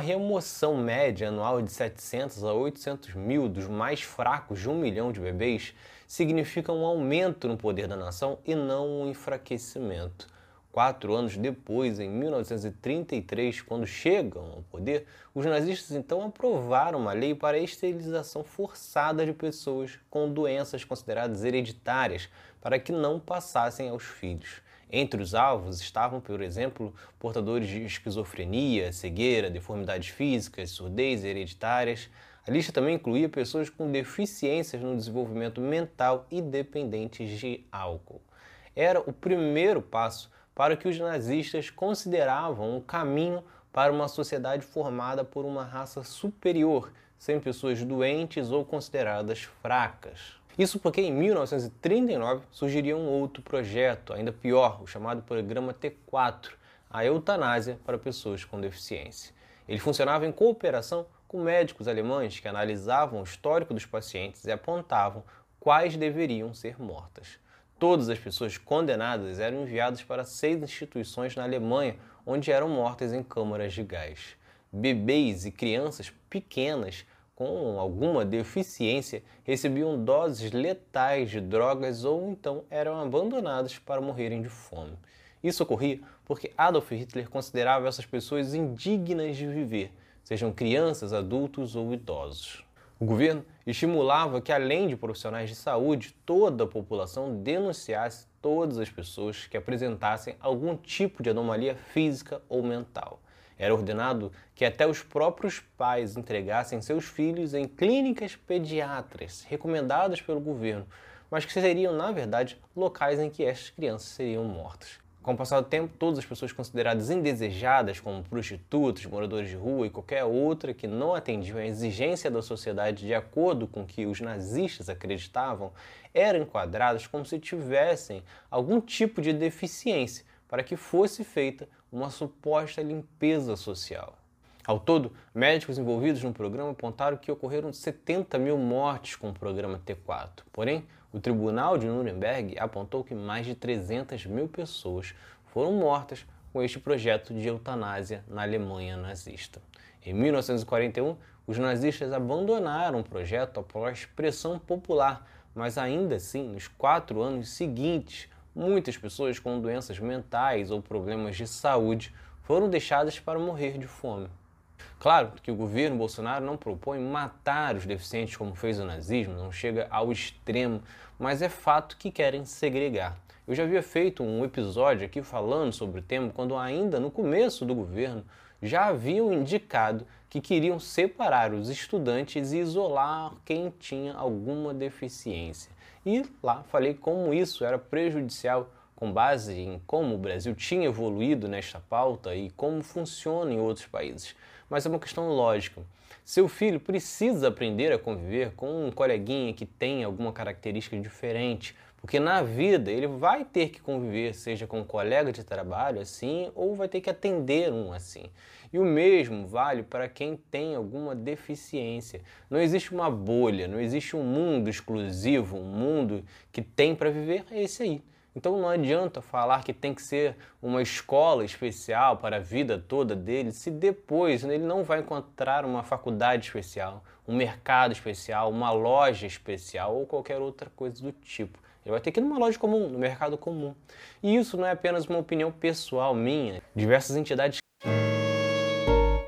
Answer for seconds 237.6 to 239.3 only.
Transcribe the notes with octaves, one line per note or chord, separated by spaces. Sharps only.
A2 D#3 G3 C#5
G#1 D4 A#4